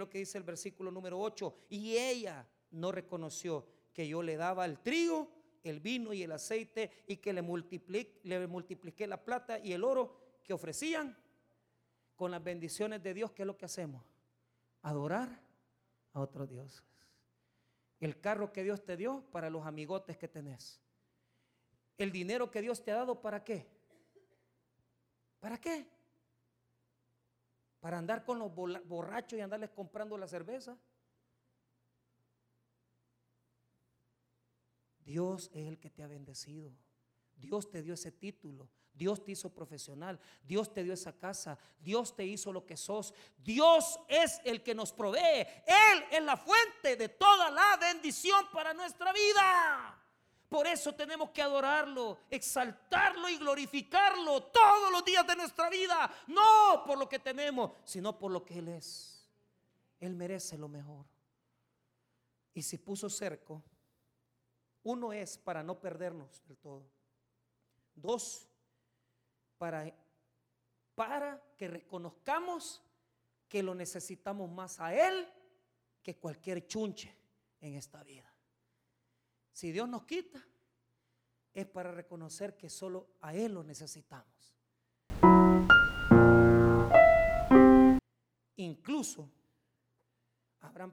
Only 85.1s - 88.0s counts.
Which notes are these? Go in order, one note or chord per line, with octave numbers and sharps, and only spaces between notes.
F#3 E4 B5
F6
F2 A#2
E5 F5
C4 G4